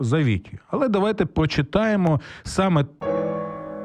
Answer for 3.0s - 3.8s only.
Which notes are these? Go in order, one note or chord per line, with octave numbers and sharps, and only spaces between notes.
G#1 G#2 E3 C#5
D5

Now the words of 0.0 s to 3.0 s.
Завіті. Але давайте прочитаємо саме